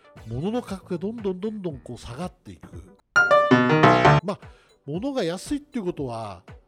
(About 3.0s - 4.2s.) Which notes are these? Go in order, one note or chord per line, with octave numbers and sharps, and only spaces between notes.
F6
D5
B2
D#3
B1
D2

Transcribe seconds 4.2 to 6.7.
まあ物が安いっていうことは